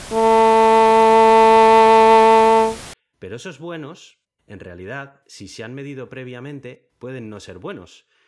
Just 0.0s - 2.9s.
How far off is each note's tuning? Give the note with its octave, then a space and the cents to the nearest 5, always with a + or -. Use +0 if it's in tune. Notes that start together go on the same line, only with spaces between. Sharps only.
A3 +25